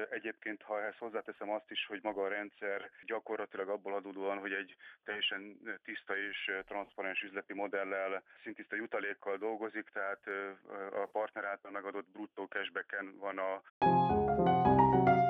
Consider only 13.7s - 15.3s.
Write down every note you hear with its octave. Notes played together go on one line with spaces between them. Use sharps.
C3 F3 G#5
C#2 F#5
F5
C3 F3
F#5
C2 G#5
A#5
C3 F#3 F#5
F5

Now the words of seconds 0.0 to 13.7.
Egyébként, ha ehhez hozzáteszem azt is, hogy maga a rendszer gyakorlatilag abból adódóan, hogy egy teljesen tiszta és transzparens üzleti modellel, szintiszta jutalékkal dolgozik, tehát a partner által megadott bruttó cashbacken van a,